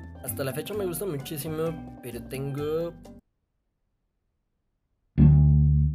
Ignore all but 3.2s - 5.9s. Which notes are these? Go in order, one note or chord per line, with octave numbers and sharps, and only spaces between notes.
D2 G3 A3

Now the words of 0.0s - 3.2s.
Hasta la fecha me gusta muchísimo, pero tengo